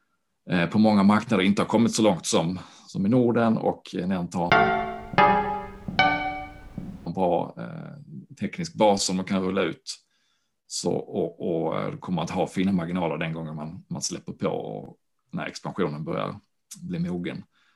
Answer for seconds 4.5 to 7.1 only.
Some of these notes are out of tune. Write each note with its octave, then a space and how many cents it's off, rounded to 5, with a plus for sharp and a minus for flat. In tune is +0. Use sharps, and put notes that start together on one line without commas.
A3 -10 F#4 +45 F5 +10
G3 +0 G#4 +0 A5 +15
D4 +5 F#5 +30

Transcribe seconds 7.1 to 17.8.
en bra eh, teknisk bas som man kan rulla ut. Så, och, och eh, kommer att ha fina marginaler den gången man, man släpper på och när expansionen börjar bli mogen.